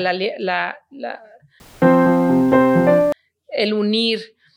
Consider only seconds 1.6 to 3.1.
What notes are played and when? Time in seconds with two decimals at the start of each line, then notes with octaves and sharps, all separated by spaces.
1.82 F3 C4 C5
2.06 F3
2.29 C3
2.52 C3 C4 C5
2.75 F3
2.87 D4 D5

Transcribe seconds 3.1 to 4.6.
el unir